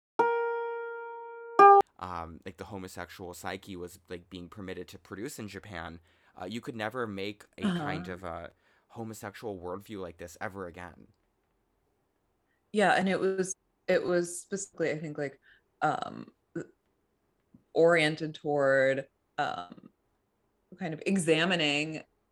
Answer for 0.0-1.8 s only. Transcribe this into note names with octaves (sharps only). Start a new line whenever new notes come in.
A#4
G4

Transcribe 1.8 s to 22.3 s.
um, like the homosexual psyche was like being permitted to produce in Japan. Uh, you could never make a uh-huh. kind of a homosexual worldview like this ever again. Yeah, and it was it was specifically, I think, like um, oriented toward um, kind of examining